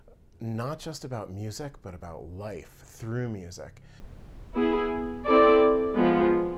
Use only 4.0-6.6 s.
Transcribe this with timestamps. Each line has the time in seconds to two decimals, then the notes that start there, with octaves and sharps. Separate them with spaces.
4.54 B3 E4 G#4
5.24 C4 E4 A4 D5
5.95 F3 G#3 B3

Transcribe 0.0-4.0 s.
not just about music, but about life through music.